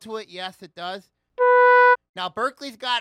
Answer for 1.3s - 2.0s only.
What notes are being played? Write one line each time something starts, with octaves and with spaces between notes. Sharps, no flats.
B4